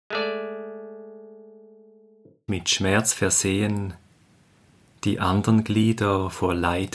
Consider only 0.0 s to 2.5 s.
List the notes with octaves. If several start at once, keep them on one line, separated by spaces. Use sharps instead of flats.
G#3 A3 D5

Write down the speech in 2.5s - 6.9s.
mit Schmerz versehen, die andern Glieder vor Leid